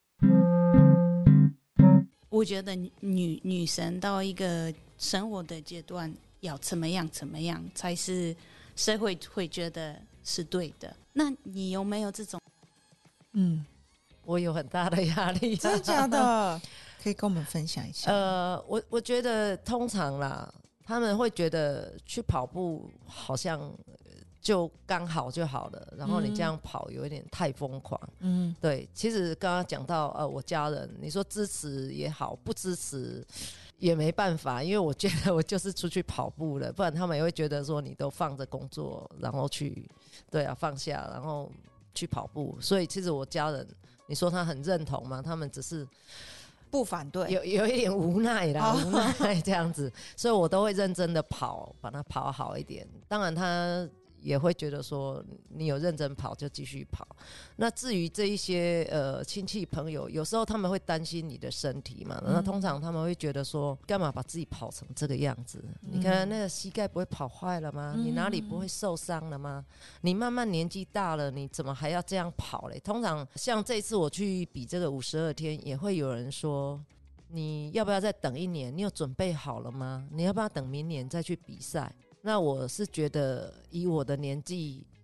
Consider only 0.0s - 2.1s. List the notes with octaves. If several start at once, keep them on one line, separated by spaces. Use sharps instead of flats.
D3 F3 G3 C4
D3 G3 C4
D3 G3 C4
D3 F#3 G3 C4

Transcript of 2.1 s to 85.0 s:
我觉得女女生到一个生活的阶段，要怎么样怎么样才是社会会觉得是对的。那你有没有这种？嗯，我有很大的压力、真的假？的？可以跟我们分享一下。呃，我我觉得通常啦，他们会觉得去跑步好像呃就刚好就好了，然后你这样跑有一点太疯狂。嗯对，其实刚刚讲到呃，我家人，你说支持也好，不支持也没办法，因为我觉得我就是出去跑步了，不然他们也会觉得说你都放着工作，然后去对啊放下，然后去跑步。所以其实我家人，你说他很认同吗？他们只是不反对。有有一点无奈啦，哦 无奈这样子，所以我都会认真的跑，把它跑好一点。当然他。也会觉得说你有认真跑就继续跑。那至于这一些呃亲戚朋友，有时候他们会担心你的身体嘛，那通常他们会觉得说，干嘛把自己跑成这个样子？你看那个膝盖不会跑坏了吗？你哪里不会受伤了吗？你慢慢年纪大了，你怎么还要这样跑嘞？通常像这次我去比这个五十二天，也会有人说。你要不要再等一年？你有准备好了吗？你要不要等明年再去比赛？那我是觉得，以我的年纪，